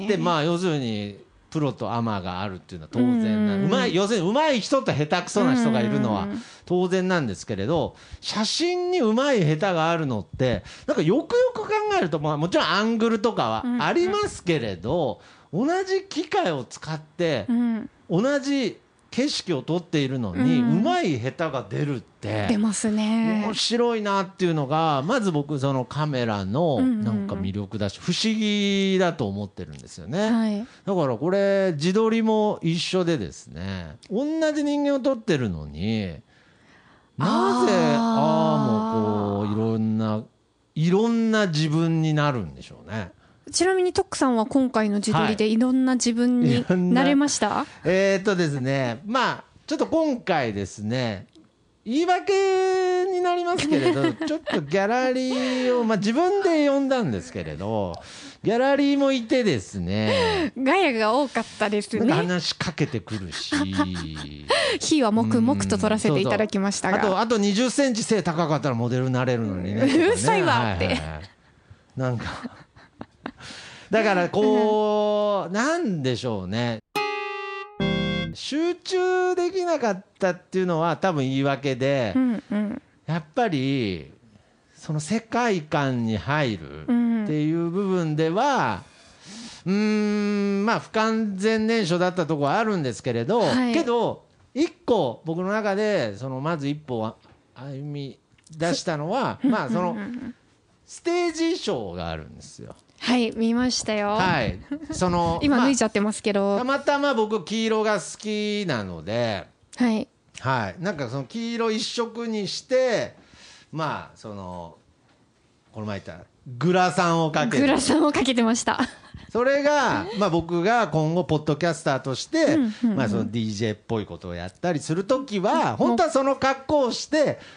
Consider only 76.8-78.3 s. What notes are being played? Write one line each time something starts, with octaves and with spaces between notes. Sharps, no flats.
G4 G#4
F#1 E3 G3 A#3 C5 F5 C#6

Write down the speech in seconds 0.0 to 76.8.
ってまあ要するにプロとアマがあるっていうのは当然なうまい要するにうまい人と下手くそな人がいるのはうん。当然なんですけれど写真にうまい下手があるのってなんかよくよく考えるとまあもちろんアングルとかはありますけれど同じ機械を使ってうん。同じ景色を撮っているのにううんまい下手が出るって出ますね面。白いなっていうのが、まず僕、そのカメラのなんか魅力だし、不思議だと思ってるんですよね。はい。だからこれ、自撮りも一緒でですね、同じ人間を撮ってるのに、なぜ、ああもこう、いろんな、いろんな自分になるんでしょうね。ちなみにトックさんは今回の自撮りでいろんな自分にななれました、えーっとですね、まあ、ちょっと今回ですね、言い訳になりますけれど、 ちょっとギャラリーを、まあ自分で呼んだんですけれど、ギャラリーもいてですね、ガヤが多かったですね。話しかけてくるし、火は黙々と撮らせていただきましたあと、が。あと20センチ背高かったらモデルになれるのにね。うるさいわってはいはいはいなんか。だから、こう、なんでしょうね。